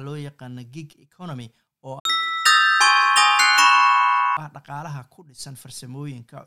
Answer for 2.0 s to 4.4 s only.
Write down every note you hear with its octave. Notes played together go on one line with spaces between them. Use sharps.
E6 B6
D#6 E6 G6 A6 A#6 F7
G#5 C6 C#6 G#6 D#7 G7
G#5 D#6 A#6 F7 G7
F#6 C7 C#7 F7
B5 C#6 A#6 E7 F7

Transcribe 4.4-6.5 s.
ah dhaqaalaha ku dhisan farsamooyinka